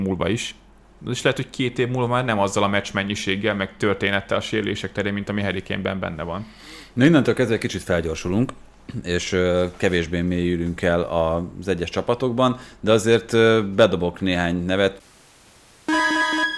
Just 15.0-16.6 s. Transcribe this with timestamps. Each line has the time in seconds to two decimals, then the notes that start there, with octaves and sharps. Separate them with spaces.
15.88 D#4 B5 G#6